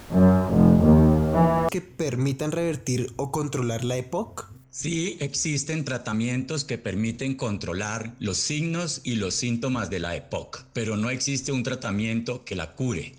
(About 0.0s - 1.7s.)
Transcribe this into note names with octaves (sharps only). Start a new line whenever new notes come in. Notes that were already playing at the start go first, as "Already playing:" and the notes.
F#2
F1
D#2
E3